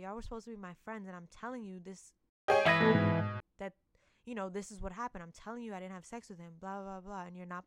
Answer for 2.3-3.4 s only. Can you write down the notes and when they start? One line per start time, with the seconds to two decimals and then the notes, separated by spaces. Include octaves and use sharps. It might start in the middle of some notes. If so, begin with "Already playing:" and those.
2.48 G4 G#4 C#5 D#5 G5
2.66 E3 B4 E5 D#6 G#6 A#6
2.81 B2 A3 A4
2.95 G#2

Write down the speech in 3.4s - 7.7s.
that." You know, this is what happened. I'm telling you I didn't have sex with him, blah, blah, blah, and you're not